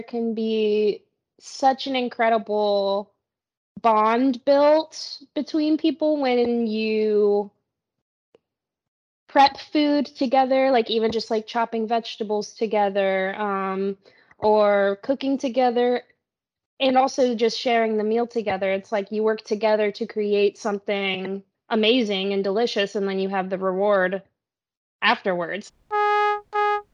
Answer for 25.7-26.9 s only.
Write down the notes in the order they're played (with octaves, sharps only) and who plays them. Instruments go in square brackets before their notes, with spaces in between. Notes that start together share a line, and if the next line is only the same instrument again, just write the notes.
[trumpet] G#4
G#4